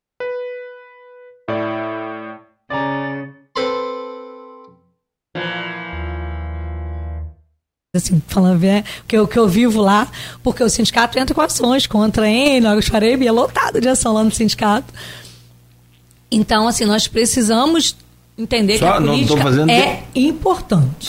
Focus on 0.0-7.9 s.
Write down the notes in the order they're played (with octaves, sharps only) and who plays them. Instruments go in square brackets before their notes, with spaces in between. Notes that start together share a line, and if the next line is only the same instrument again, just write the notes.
[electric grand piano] B4
[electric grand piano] A2 D5 [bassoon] E4
[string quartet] C#3 [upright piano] D5 G#5 A#5 [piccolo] A6
[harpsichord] C4 A4 B4 A5 B5 C6
[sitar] A#2 E3 F3
[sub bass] D#2